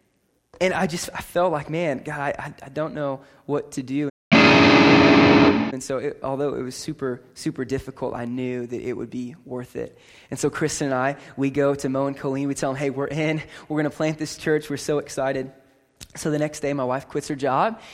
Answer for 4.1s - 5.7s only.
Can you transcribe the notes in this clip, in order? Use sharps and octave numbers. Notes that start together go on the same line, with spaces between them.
A3 C#4 D4 E4 G#4